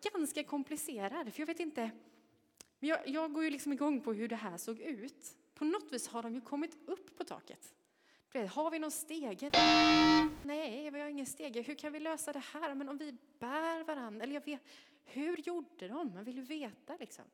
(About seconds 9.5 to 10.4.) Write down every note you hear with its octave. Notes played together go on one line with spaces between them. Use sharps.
D#4 F5